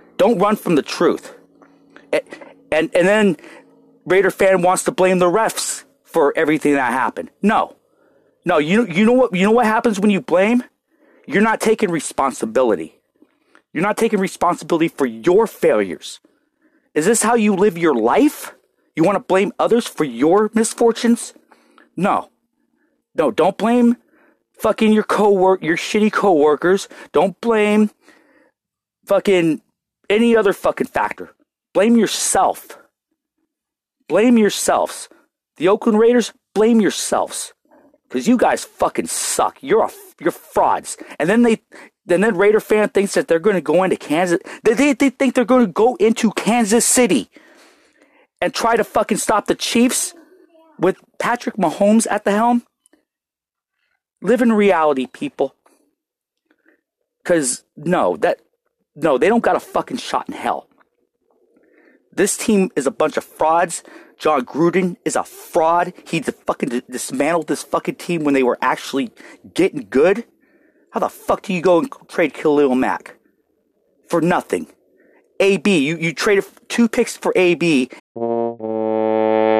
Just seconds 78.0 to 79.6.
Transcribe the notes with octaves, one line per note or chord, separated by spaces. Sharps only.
A#2
A2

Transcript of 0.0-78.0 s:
Don't run from the truth. And, and, then Raider fan wants to blame the refs for everything that happened. No. No, you, you know what, you know what happens when you blame? You're not taking responsibility. You're not taking responsibility for your failures. Is this how you live your life? You want to blame others for your misfortunes? No. No, don't blame fucking your co-work, your shitty co-workers. Don't blame fucking any other fucking factor. Blame yourself. Blame yourselves. The Oakland Raiders, blame yourselves. Cause you guys fucking suck. You're a, you're frauds. And then they, and then Raider fan thinks that they're going to go into Kansas. They, they, they think they're going to go into Kansas City and try to fucking stop the Chiefs with Patrick Mahomes at the helm? Live in reality, people. Cause no, that no, they don't got a fucking shot in hell. This team is a bunch of frauds. Jon Gruden is a fraud. He fucking dismantled this fucking team when they were actually getting good. How the fuck do you go and trade Khalil Mack for nothing? AB. You, you traded two picks for AB.